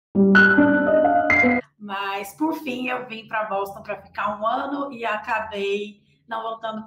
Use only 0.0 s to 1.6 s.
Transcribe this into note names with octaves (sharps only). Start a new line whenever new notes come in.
G3
F#6
D4
D#5
F5
C7
B3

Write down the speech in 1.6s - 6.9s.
mas por fim eu vim para Boston para ficar um ano e acabei não voltando